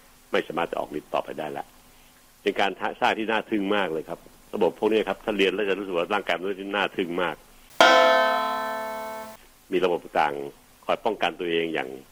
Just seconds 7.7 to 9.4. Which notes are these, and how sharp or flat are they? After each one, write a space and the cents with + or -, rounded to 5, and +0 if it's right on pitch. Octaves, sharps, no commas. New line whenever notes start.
A3 +0 C4 -30 F5 +20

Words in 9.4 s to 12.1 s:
มีระบบต่างคอยป้องกันตัวเองอย่าง